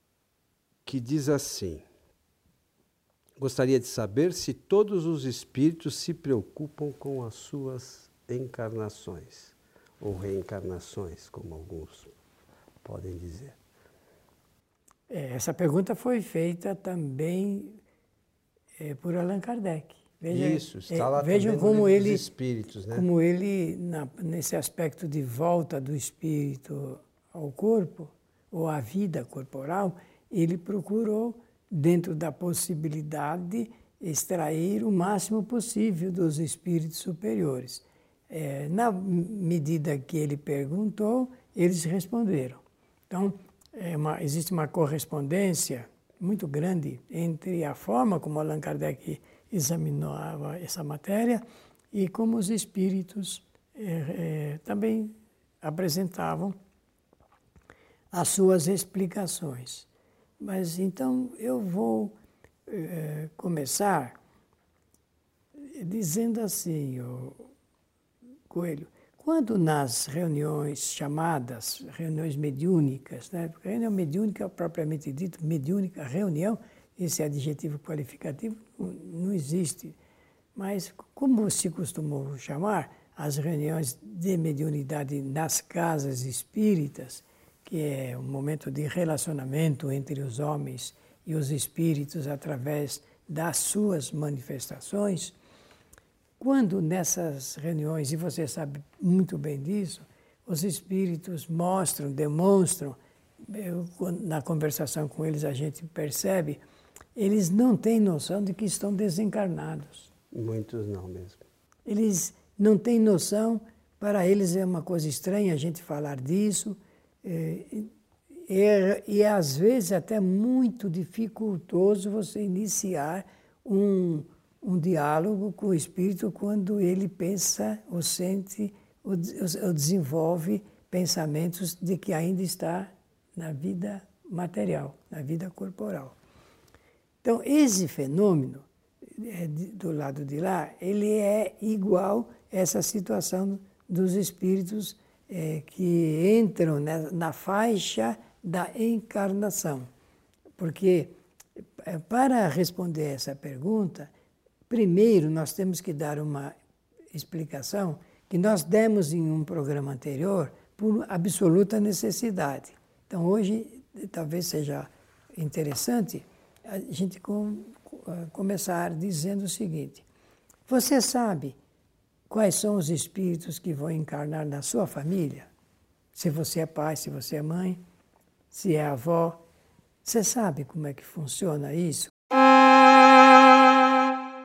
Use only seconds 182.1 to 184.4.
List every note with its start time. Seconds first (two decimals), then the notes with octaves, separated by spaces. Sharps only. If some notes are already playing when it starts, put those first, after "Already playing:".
182.34 C4 G#5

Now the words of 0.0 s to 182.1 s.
que diz assim: Gostaria de saber se todos os espíritos se preocupam com as suas encarnações ou reencarnações, como alguns podem dizer. É, essa pergunta foi feita também é, por Allan Kardec. Veja, Isso, está é, lá vejam como ele, espíritos, né? como ele na, nesse aspecto de volta do espírito ao corpo ou à vida corporal, ele procurou dentro da possibilidade extrair o máximo possível dos espíritos superiores. É, na medida que ele perguntou, eles responderam. Então, é uma, existe uma correspondência muito grande entre a forma como Allan Kardec examinava essa matéria e como os espíritos é, é, também apresentavam as suas explicações. Mas então eu vou é, começar dizendo assim, Coelho, quando nas reuniões chamadas, reuniões mediúnicas, né? Reunião mediúnica, propriamente dito, mediúnica, reunião, esse adjetivo qualificativo não existe. Mas como se costumou chamar as reuniões de mediunidade nas casas espíritas, que é um momento de relacionamento entre os homens e os espíritos através das suas manifestações, quando nessas reuniões, e você sabe muito bem disso, os espíritos mostram, demonstram, eu, na conversação com eles a gente percebe, eles não têm noção de que estão desencarnados. Muitos não mesmo. Eles não têm noção, para eles é uma coisa estranha a gente falar disso, é, é, e às vezes até muito dificultoso você iniciar um um diálogo com o espírito quando ele pensa ou sente ou, ou desenvolve pensamentos de que ainda está na vida material, na vida corporal. Então, esse fenômeno é, do lado de lá, ele é igual a essa situação dos espíritos é, que entram na, na faixa da encarnação. Porque, é, para responder essa pergunta, Primeiro, nós temos que dar uma explicação que nós demos em um programa anterior por absoluta necessidade. Então, hoje, talvez seja interessante a gente com, começar dizendo o seguinte: Você sabe quais são os espíritos que vão encarnar na sua família? Se você é pai, se você é mãe, se é avó, você sabe como é que funciona isso?